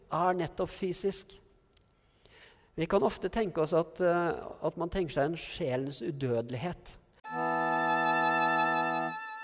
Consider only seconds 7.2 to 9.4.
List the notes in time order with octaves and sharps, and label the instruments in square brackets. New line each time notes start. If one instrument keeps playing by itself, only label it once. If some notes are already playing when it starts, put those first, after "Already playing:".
[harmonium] E3 B3 [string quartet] A5 E6